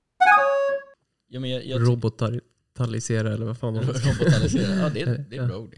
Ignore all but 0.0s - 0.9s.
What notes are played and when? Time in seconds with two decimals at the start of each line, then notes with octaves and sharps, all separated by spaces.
0.21 F#5
0.26 G#5
0.32 D#6
0.37 C#5